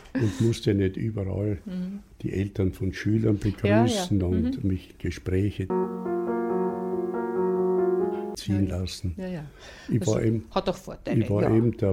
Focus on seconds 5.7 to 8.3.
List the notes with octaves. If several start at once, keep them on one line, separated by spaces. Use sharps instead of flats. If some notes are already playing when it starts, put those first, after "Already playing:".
Already playing: F#3 A#3
F#3
F4
A#3
F#3
F#3
F4
A#3
F#3
F#3
F4
G#3